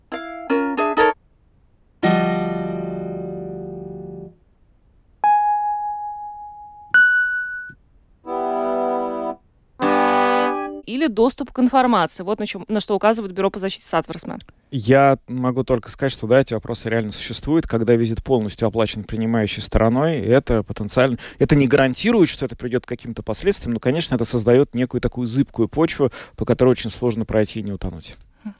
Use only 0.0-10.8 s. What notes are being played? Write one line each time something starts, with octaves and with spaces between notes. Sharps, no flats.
E4 F5
C#4 F4 A#4
D4 G#4 E5
D#4 A4 A#4 C#5
D2 F3 G3 F#4 D#5
G#5
F#6
G3 B3 E4
G2 B3 G4 G#5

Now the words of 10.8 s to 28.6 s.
или доступ к информации. Вот на, чем, на что указывает Бюро по защите Сатворсма. Я могу только сказать, что да, эти вопросы реально существуют. Когда визит полностью оплачен принимающей стороной, это потенциально... Это не гарантирует, что это придет к каким-то последствиям, но, конечно, это создает некую такую зыбкую почву, по которой очень сложно пройти и не утонуть.